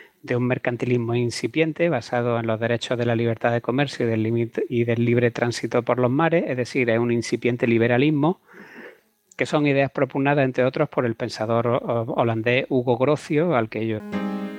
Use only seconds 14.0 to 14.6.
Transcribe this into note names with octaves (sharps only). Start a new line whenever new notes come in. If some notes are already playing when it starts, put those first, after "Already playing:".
Already playing: G#3
G3 C4 D#4 G#4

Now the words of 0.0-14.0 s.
de un mercantilismo incipiente basado en los derechos de la libertad de comercio y del, y del libre tránsito por los mares, es decir, es un incipiente liberalismo que son ideas propugnadas, entre otros, por el pensador holandés Hugo Grocio, al que yo